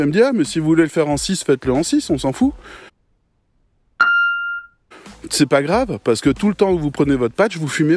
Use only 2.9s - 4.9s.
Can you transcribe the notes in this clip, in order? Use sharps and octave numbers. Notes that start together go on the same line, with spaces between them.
F6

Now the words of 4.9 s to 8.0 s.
C'est pas grave parce que tout le temps où vous prenez votre patch vous fumez